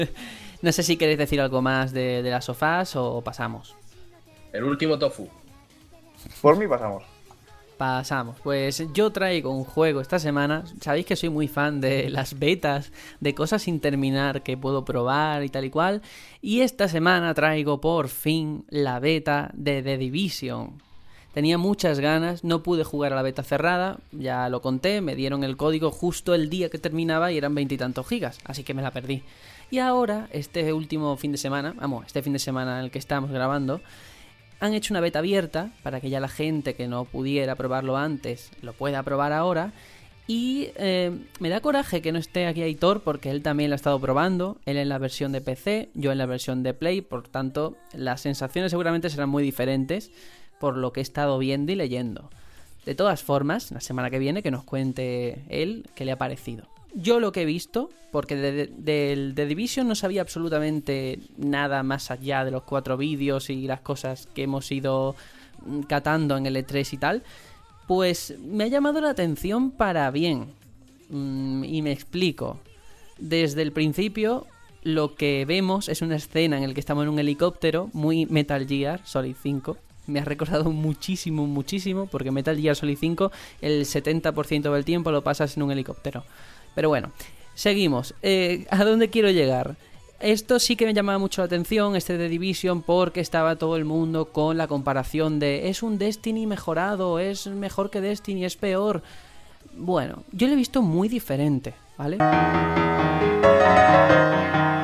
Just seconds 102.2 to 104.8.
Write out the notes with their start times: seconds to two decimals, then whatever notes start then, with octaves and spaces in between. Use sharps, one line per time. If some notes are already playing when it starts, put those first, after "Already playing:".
Already playing: D#3 D#5 F#5
102.32 E2
102.54 E2
102.76 E2
102.99 D#3
103.21 G#3
103.43 F#2 C#5 E5
103.60 F#2 D#5 F#5
103.70 E5
103.76 D#5 F#5
103.88 D#3
103.93 C#5 E5
104.09 D#3 C5 D#5
104.32 F#2
104.54 D#3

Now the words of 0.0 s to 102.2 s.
no sé si queréis decir algo más de, de las sofás o pasamos. El último tofu. Por mí pasamos. Pasamos. Pues yo traigo un juego esta semana. Sabéis que soy muy fan de las betas, de cosas sin terminar que puedo probar y tal y cual. Y esta semana traigo por fin la beta de The Division. Tenía muchas ganas, no pude jugar a la beta cerrada, ya lo conté, me dieron el código justo el día que terminaba y eran veintitantos gigas, así que me la perdí. Y ahora, este último fin de semana, vamos, este fin de semana en el que estamos grabando, han hecho una beta abierta para que ya la gente que no pudiera probarlo antes lo pueda probar ahora. Y eh, me da coraje que no esté aquí Aitor porque él también lo ha estado probando, él en la versión de PC, yo en la versión de Play, por tanto las sensaciones seguramente serán muy diferentes por lo que he estado viendo y leyendo. De todas formas, la semana que viene que nos cuente él qué le ha parecido. Yo lo que he visto, porque de, de, Division no sabía absolutamente nada más allá de los cuatro vídeos y las cosas que hemos ido mm, catando en el E3 y tal, pues me ha llamado la atención para bien. Mm, y me explico. Desde el principio, lo que vemos es una escena en la que estamos en un helicóptero, muy Metal Gear Solid 5. Me ha recordado muchísimo, muchísimo, porque Metal Gear Solid 5 el 70% del tiempo lo pasas en un helicóptero. Pero bueno, seguimos. Eh, ¿A dónde quiero llegar? Esto sí que me llamaba mucho la atención, este de Division, porque estaba todo el mundo con la comparación de es un Destiny mejorado, es mejor que Destiny, es peor. Bueno, yo lo he visto muy diferente, ¿vale?